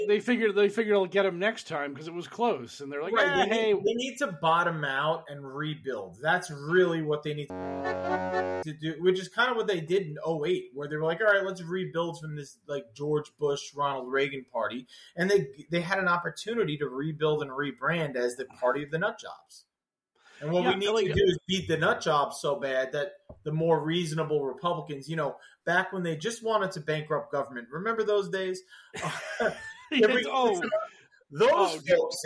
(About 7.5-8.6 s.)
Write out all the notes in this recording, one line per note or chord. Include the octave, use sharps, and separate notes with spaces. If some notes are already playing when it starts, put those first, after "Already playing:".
Already playing: F#2
C#3
F#2 F#4 A4
F4
F#3 D4 F#4
F#2 F#4 A4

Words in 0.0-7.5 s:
they, they figured they figured they'll get him next time because it was close, and they're like, right, ah, they, hey, need, they need to bottom out and rebuild. That's really what they need